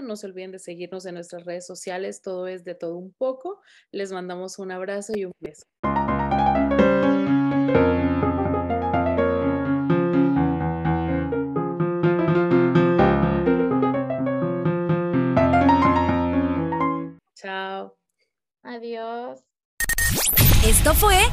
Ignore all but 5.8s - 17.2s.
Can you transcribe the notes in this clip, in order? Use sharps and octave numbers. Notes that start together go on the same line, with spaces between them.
C#2 C6
A#5
C#2 C6
A#5
C#2 G5
G#5
G5
C#3 E5
C#5
G3 C5
C#4
C#3
C#4
C5
F2 A#4
C#3
F2 G#4
G4
F2
G#4
A#3 F5
G#5
F2 F5
E5
A#3 C#5
C#3
C#3
F3
C#3
E2
E2
E2
C#3 C5
C#3 A#4
F3 G#4
F3
F3 F4
E4
F3
F4
C3 F4
F3
C#2 G4
F3
C4 A#4
A#4
C3 G#4
G#4
C4 C#5
E5
C3
C#5
F3
F3
F3
C3
F2 E5
F5
C#4
A#5
F2 C6
A#5
F2
C#4
E3
A#5
C#4 C6